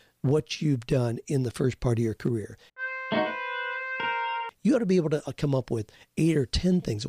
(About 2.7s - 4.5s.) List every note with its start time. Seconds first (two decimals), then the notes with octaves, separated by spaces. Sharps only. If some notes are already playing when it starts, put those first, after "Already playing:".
2.78 C5
3.12 A3 D#4 F#4
3.26 B4
4.00 A#4